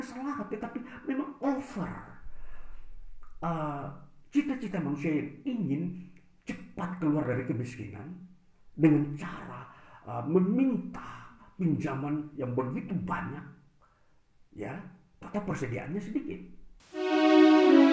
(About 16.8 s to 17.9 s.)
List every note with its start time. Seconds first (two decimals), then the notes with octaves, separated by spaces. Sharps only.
16.91 D#4 F#4
17.57 C#4 E4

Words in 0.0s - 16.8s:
kesalahan, tetapi memang over. Cita-cita uh, manusia yang ingin cepat keluar dari kemiskinan dengan cara uh, meminta pinjaman yang begitu banyak, ya, tapi persediaannya sedikit.